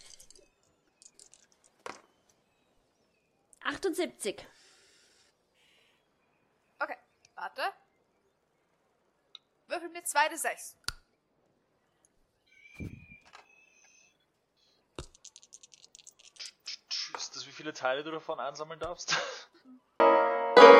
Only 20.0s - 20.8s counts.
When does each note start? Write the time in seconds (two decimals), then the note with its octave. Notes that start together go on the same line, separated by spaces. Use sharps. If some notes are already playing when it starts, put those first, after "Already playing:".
Already playing: A#3 C#4 E4 A#4 D#5
20.57 A#3 C#4 G#4 B4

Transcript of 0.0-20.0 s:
Achtundsiebzig. Okay, warte. Würfel mir 2 bis 6. Ist das, wie viele Teile du davon einsammeln darfst?